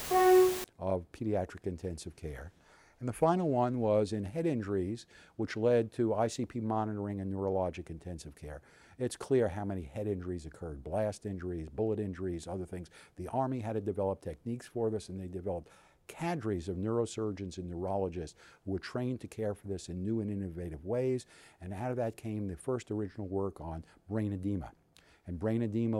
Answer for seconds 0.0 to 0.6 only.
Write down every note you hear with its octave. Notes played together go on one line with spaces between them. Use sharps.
F#4